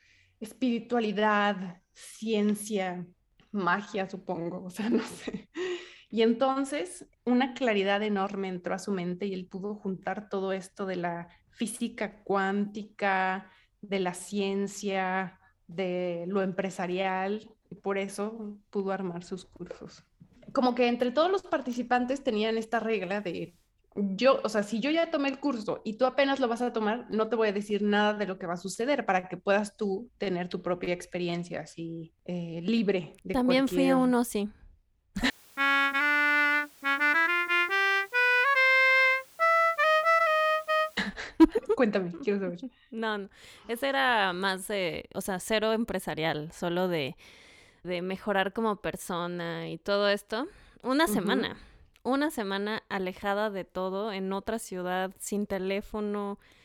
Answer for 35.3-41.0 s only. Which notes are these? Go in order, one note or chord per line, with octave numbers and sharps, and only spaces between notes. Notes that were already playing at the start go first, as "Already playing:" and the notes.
C#4
C#4
D4
C#4
D4
E4
F4
F4
G4
B4
C#5
C5
E5
D5
D#5
E5
E5
D#5
D#5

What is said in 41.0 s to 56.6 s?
Cuéntame, quiero saber. No, no, ese era más, de, o sea, cero empresarial, solo de, de mejorar como persona y todo esto. Una semana, una semana alejada de todo, en otra ciudad, sin teléfono,